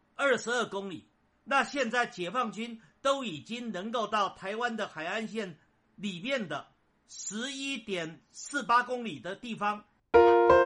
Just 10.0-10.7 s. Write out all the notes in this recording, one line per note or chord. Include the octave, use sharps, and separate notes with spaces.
F4 A#4
C5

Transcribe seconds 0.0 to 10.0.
二十二公里。那现在解放军都已经能够到台湾的海岸线里面的。十一点四八公里的地方